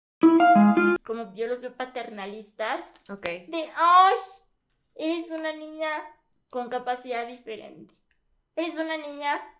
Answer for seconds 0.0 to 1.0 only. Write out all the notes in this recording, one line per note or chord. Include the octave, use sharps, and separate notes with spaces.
E4
F5
G#3
F4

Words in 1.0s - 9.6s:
como yo los veo paternalistas, Ok. de, ay, eres una niña con capacidad diferente. Eres una niña